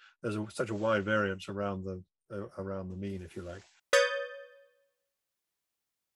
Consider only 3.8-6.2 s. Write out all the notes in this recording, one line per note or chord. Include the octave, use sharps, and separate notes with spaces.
B4 C#5 D#6 G6 A6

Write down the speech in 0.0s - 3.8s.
there's a, such a wide variance around the, uh, around the mean, if you like.